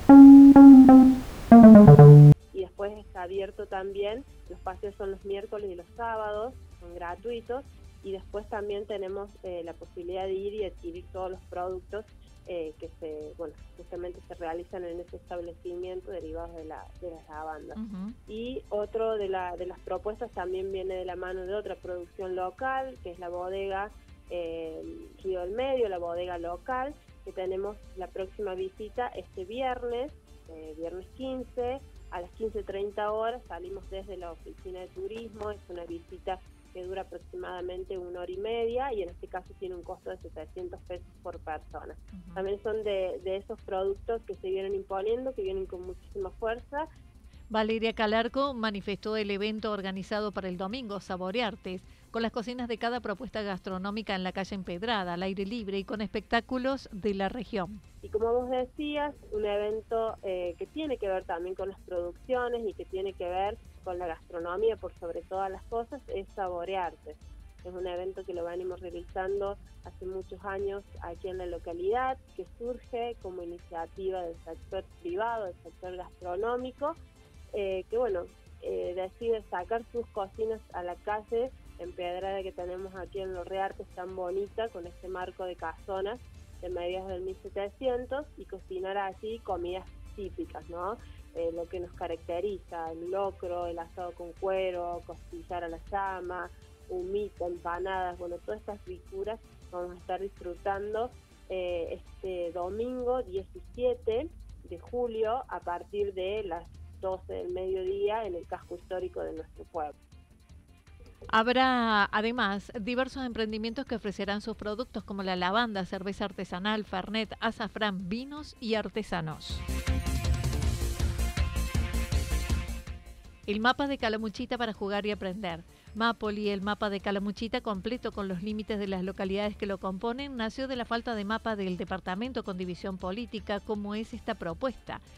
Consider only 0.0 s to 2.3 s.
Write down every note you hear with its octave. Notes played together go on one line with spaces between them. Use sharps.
C#4
C#4
C4
C4
A#3
A3
G#3
D3
D3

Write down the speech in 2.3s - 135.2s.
Y después está abierto también, los paseos son los miércoles y los sábados, son gratuitos. Y después también tenemos eh, la posibilidad de ir y adquirir todos los productos eh, que se, bueno, justamente se realizan en ese establecimiento derivados de, la, de las lavandas. Y otro de, la, de las propuestas también viene de la mano de otra producción local, que es la bodega eh, Río del Medio, la bodega local, que tenemos la próxima visita este viernes, eh, viernes 15, a las 15.30 horas. Salimos desde la oficina de turismo, es una visita que dura aproximadamente una hora y media y en este caso tiene un costo de 700 pesos por persona. También son de, de esos productos que se vienen imponiendo, que vienen con muchísima fuerza. Valeria Calarco manifestó el evento organizado para el domingo Saboreartes, con las cocinas de cada propuesta gastronómica en la calle Empedrada, al aire libre y con espectáculos de la región. Y como vos decías, un evento eh, que tiene que ver también con las producciones y que tiene que ver con la gastronomía por sobre todas las cosas, es Saboreartes. Es un evento que lo venimos realizando hace muchos años aquí en la localidad, que surge como iniciativa del sector privado, del sector gastronómico, eh, que bueno, eh, decide sacar sus cocinas a la calle en Pedrada que tenemos aquí en Los Reartes tan bonita, con este marco de casonas de mediados del 1700 y cocinar allí comidas típicas, ¿no? Eh, lo que nos caracteriza, el locro, el asado con cuero, costillar a la llama, humita, empanadas, bueno, todas estas figuras vamos a estar disfrutando eh, este domingo 17 de julio a partir de las 12 del mediodía en el casco histórico de nuestro pueblo. Habrá además diversos emprendimientos que ofrecerán sus productos como la lavanda, cerveza artesanal, fernet, azafrán, vinos y artesanos. El mapa de Calamuchita para jugar y aprender. Mapoli, el mapa de Calamuchita completo con los límites de las localidades que lo componen, nació de la falta de mapa del departamento con división política, como es esta propuesta.